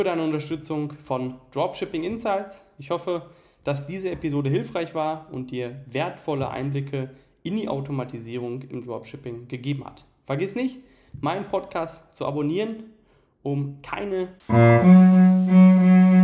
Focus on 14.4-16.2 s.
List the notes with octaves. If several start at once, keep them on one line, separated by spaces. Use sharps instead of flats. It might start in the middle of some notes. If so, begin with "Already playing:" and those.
A#2
F#3
F#3
F#3